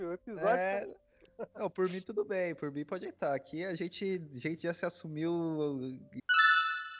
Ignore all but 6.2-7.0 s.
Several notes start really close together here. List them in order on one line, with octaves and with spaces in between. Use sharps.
F#6 E6 A6